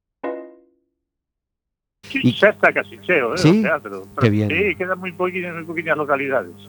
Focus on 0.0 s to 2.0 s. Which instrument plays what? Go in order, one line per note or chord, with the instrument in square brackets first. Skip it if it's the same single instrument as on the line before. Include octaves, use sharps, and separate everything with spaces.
[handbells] C#4 E4 F4 B4 D#5 F5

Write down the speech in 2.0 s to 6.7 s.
Sí, Y xa está casi cheo, eh, ¿Sí? teatro. Qué bien. Sí, quedan moi poquinhas localidades.